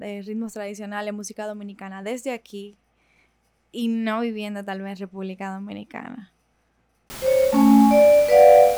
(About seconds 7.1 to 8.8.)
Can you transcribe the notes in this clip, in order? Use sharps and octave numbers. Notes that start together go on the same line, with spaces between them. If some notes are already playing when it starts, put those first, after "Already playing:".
C5 C#5
A3 C#4 G#5
D5
B4 D5 F5 F#5